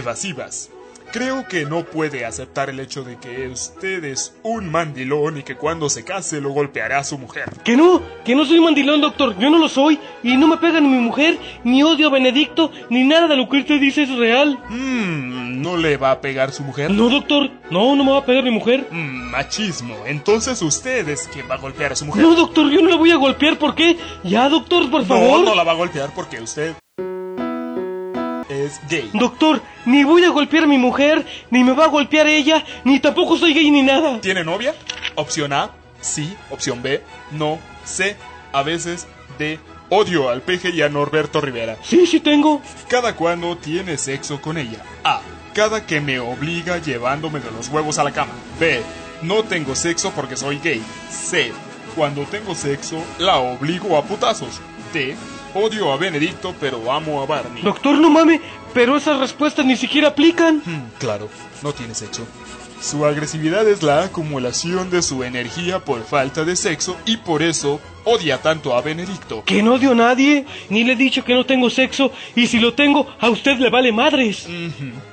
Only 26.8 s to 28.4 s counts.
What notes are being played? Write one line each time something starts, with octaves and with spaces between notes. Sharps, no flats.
F#3
B3 E4
F#3
B3 E4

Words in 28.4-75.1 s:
es gay. Doctor, ni voy a golpear a mi mujer, ni me va a golpear ella, ni tampoco soy gay ni nada. ¿Tiene novia? Opción A, sí. Opción B, no. C, a veces. D, odio al peje y a Norberto Rivera. Sí, sí tengo. ¿Cada cuándo tiene sexo con ella? A, cada que me obliga llevándome de los huevos a la cama. B, no tengo sexo porque soy gay. C, cuando tengo sexo la obligo a putazos. D, odio a Benedicto pero amo a Barney. Doctor, no mame, pero esas respuestas ni siquiera aplican. Hmm, claro, no tiene sexo. Su agresividad es la acumulación de su energía por falta de sexo y por eso odia tanto a Benedicto. Que no odio a nadie, ni le he dicho que no tengo sexo, y si lo tengo, a usted le vale madres.